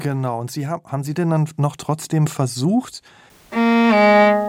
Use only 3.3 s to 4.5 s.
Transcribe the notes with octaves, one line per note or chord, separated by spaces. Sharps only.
A#3
G#3